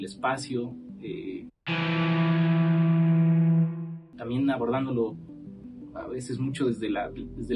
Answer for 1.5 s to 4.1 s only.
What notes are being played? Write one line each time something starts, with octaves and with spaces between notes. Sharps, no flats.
E3 F3